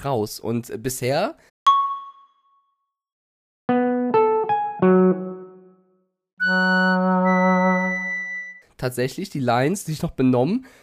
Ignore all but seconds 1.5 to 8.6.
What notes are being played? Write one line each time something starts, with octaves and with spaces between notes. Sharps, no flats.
C#6
B3
A4
G#5
F#3
F#3 F#6
B6